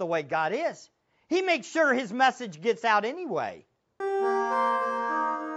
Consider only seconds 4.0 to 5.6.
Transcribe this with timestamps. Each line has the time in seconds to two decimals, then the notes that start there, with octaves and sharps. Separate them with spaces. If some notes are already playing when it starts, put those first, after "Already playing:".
Already playing: G4
4.21 A#3
4.50 C5
4.79 A#3
5.09 D#4
5.39 D#4